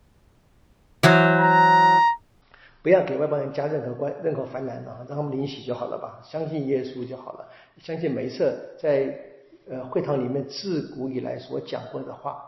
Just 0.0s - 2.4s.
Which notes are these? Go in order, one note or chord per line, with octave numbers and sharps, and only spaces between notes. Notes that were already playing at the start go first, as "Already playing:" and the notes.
E3 F#3 C5
A#5